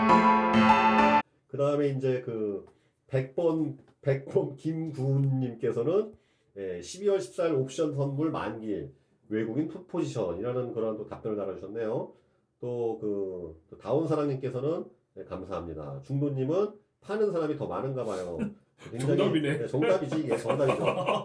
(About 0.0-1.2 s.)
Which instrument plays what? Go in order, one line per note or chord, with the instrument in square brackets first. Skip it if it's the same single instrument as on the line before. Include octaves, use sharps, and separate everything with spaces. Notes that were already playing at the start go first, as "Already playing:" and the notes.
Already playing: [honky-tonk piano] A2 A3 C#6
F3 B5
A2
A5
D4 A5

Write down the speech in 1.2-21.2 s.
그 다음에 이제 그 100번 100번 김구은님께서는 예, 12월 14일 옵션 선물 만기 외국인 풋 포지션이라는 그런 또 답변을 달아주셨네요. 또그 다운 사랑님께서는 네, 감사합니다. 중도님은 파는 사람이 더 많은가 봐요. 굉장히, 정답이네. 네, 정답이지 이게 정답이죠.